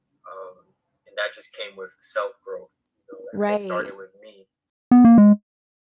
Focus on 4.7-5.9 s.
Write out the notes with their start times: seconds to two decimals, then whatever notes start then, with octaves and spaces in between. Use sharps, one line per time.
4.91 B3
5.05 A#3
5.18 G#3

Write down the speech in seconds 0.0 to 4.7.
um, and that just came with self growth. You know, right. it started with me,